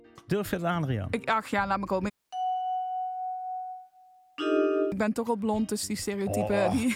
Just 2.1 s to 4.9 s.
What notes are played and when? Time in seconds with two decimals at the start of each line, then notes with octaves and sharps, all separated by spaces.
2.32 F#5
4.38 D4 D#4 F4 G4 A4 D#5